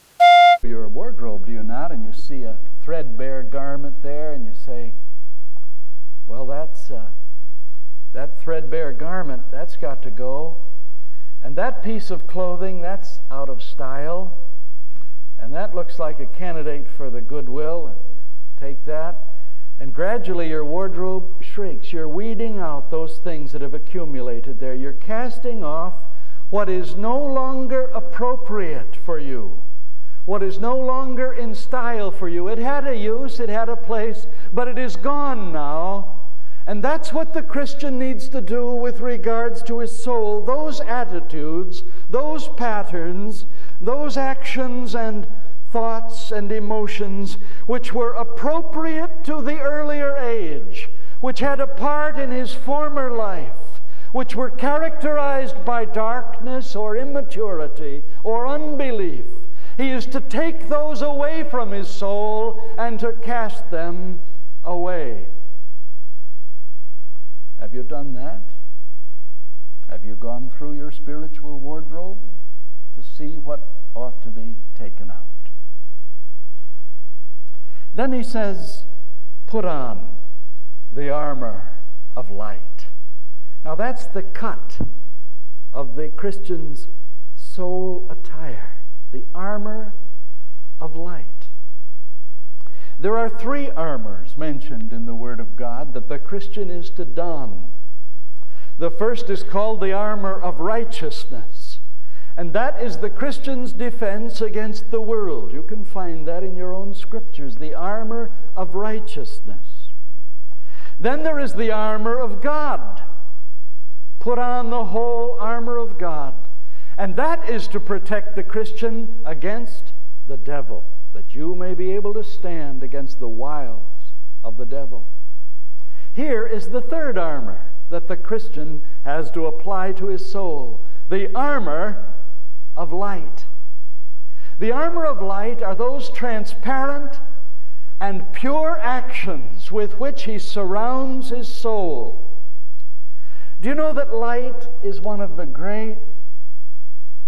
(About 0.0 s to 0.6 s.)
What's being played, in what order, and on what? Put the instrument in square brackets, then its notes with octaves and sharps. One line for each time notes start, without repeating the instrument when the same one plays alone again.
[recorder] F5